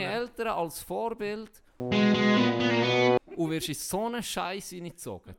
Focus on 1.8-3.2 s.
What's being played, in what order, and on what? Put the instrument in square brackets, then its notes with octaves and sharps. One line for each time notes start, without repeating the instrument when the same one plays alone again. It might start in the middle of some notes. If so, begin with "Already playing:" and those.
Already playing: [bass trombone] B2
[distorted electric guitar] G#3
G#3
[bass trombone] A#2 [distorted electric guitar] B3
[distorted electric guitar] B3
A#3
[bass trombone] B2 [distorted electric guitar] B3